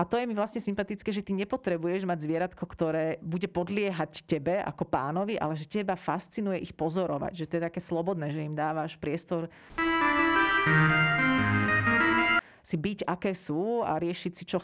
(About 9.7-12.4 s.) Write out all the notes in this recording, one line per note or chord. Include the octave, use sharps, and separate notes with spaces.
E4
D4
E4
G4
D#3
F5
C4
G#2
D#5
A#3
E4
F5